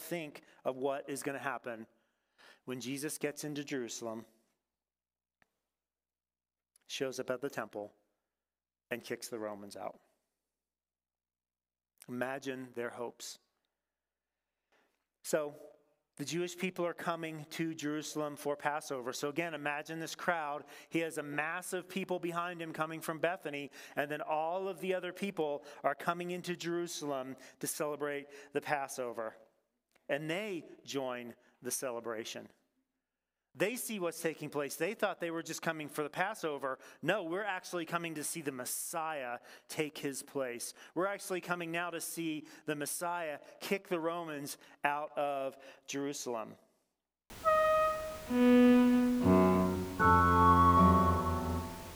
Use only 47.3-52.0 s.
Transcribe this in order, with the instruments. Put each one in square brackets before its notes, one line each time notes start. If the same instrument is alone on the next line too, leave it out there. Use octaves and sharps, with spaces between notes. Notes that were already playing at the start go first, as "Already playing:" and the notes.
[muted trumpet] D#5
[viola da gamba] B3
F#2
[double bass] F2 [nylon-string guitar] A4 [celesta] A5 E6 F#6 [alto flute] C#6
[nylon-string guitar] E2 F#3 G4